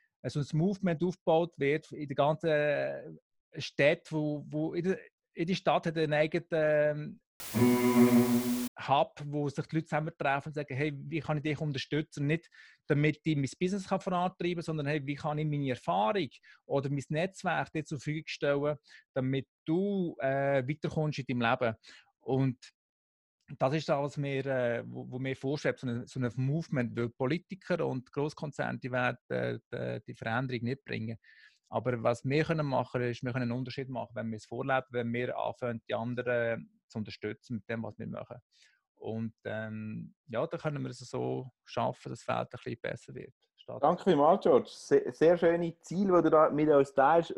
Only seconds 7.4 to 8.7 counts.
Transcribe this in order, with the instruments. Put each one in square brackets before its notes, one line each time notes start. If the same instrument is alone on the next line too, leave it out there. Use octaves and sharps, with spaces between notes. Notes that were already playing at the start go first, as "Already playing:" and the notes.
[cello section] B2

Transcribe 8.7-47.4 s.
Hub, wo sich die Leute zusammentreffen und sagen, hey, wie kann ich dich unterstützen? Nicht, damit ich mein Business kann vorantreiben kann, sondern hey, wie kann ich meine Erfahrung oder mein Netzwerk dir zur Verfügung stellen, damit du äh, weiterkommst in deinem Leben. Und das ist das, was mir, äh, wo, wo mir vorschwebt, so ein, so ein Movement, weil Politiker und Großkonzerne, die werden äh, die, die Veränderung nicht bringen. Aber was wir können machen ist, wir können einen Unterschied machen, wenn wir es vorleben, wenn wir anfangen, die anderen zu unterstützen mit dem, was wir machen. Und ähm, ja, dann können wir es so schaffen, dass das Feld ein bisschen besser wird. Statt Danke vielmals, George. Sehr, sehr schöne Ziele, die du da mit uns teilst.